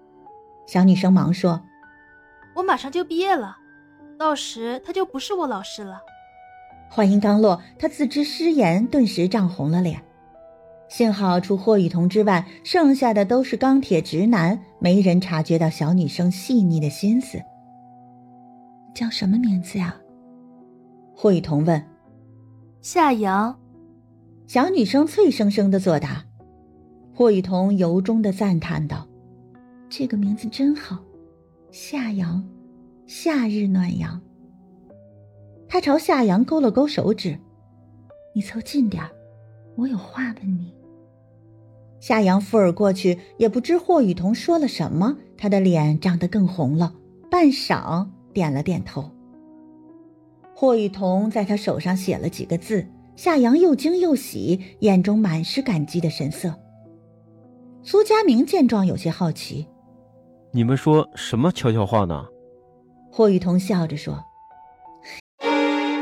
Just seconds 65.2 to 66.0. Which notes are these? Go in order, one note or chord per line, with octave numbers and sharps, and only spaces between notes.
D4 G#4 A#4 C#5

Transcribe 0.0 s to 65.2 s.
小女生忙说：“我马上就毕业了。”到时他就不是我老师了。话音刚落，他自知失言，顿时涨红了脸。幸好除霍雨桐之外，剩下的都是钢铁直男，没人察觉到小女生细腻的心思。叫什么名字呀？霍雨桐问。夏阳。小女生脆生生的作答。霍雨桐由衷的赞叹道：“这个名字真好，夏阳。”夏日暖阳，他朝夏阳勾了勾手指：“你凑近点，我有话问你。”夏阳附耳过去，也不知霍雨桐说了什么，他的脸涨得更红了，半晌点了点头。霍雨桐在他手上写了几个字，夏阳又惊又喜，眼中满是感激的神色。苏佳明见状，有些好奇：“你们说什么悄悄话呢？”霍雨桐笑着说